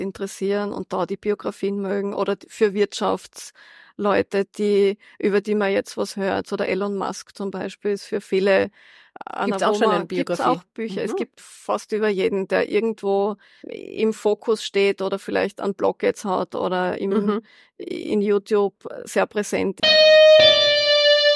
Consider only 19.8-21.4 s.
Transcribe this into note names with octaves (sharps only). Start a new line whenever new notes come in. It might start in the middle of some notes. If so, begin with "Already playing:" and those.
D#5
D5